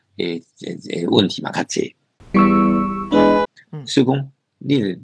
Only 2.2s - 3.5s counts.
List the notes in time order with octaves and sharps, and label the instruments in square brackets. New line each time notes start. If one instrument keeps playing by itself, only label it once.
[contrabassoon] E2 [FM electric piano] G3 C#6 E6
[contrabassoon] E2 [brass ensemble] G#3 [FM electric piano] D4 [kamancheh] B4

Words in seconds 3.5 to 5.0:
嗯，所以讲你